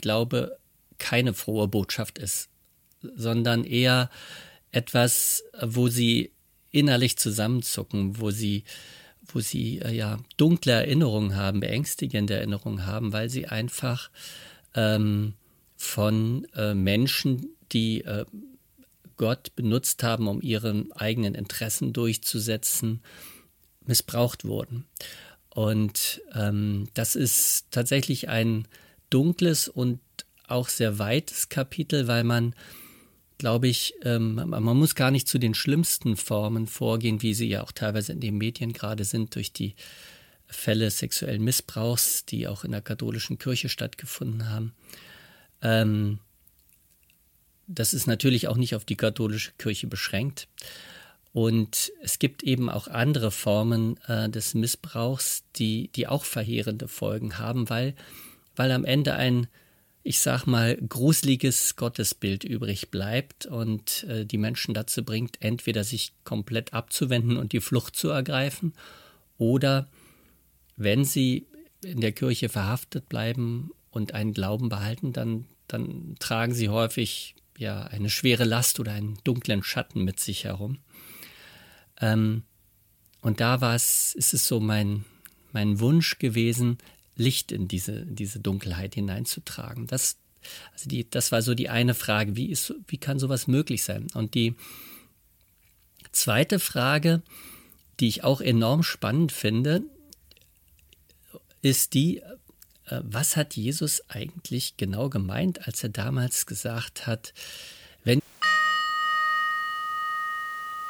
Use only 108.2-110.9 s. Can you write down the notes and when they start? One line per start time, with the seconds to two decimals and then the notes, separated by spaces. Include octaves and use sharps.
108.42 D#6 A#6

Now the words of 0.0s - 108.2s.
Glaube keine frohe Botschaft ist, sondern eher etwas, wo sie innerlich zusammenzucken, wo sie wo sie äh, ja dunkle Erinnerungen haben, beängstigende Erinnerungen haben, weil sie einfach ähm, von äh, Menschen, die äh, Gott benutzt haben, um ihren eigenen Interessen durchzusetzen, missbraucht wurden. Und ähm, das ist tatsächlich ein dunkles und auch sehr weites Kapitel, weil man glaube ich, ähm, man muss gar nicht zu den schlimmsten Formen vorgehen, wie sie ja auch teilweise in den Medien gerade sind, durch die Fälle sexuellen Missbrauchs, die auch in der katholischen Kirche stattgefunden haben. Ähm, das ist natürlich auch nicht auf die katholische Kirche beschränkt. Und es gibt eben auch andere Formen äh, des Missbrauchs, die, die auch verheerende Folgen haben, weil, weil am Ende ein ich sag mal, gruseliges Gottesbild übrig bleibt und äh, die Menschen dazu bringt, entweder sich komplett abzuwenden und die Flucht zu ergreifen oder wenn sie in der Kirche verhaftet bleiben und einen Glauben behalten, dann, dann tragen sie häufig ja eine schwere Last oder einen dunklen Schatten mit sich herum. Ähm, und da war es, ist es so mein, mein Wunsch gewesen, Licht in diese, diese Dunkelheit hineinzutragen. Das, also die, das war so die eine Frage, wie, ist, wie kann sowas möglich sein? Und die zweite Frage, die ich auch enorm spannend finde, ist die, äh, was hat Jesus eigentlich genau gemeint, als er damals gesagt hat, wenn